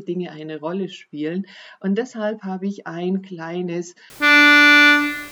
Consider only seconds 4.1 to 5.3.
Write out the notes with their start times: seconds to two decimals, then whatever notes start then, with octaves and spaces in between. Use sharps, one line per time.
4.22 D4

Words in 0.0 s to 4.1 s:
Dinge eine Rolle spielen. Und deshalb habe ich ein kleines